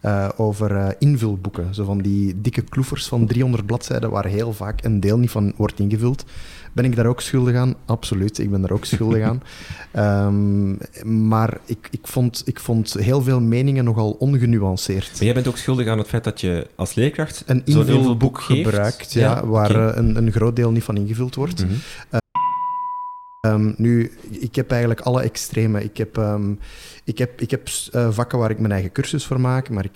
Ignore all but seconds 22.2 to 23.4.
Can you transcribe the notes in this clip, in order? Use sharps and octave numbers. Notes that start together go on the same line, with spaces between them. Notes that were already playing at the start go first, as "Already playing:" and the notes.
B5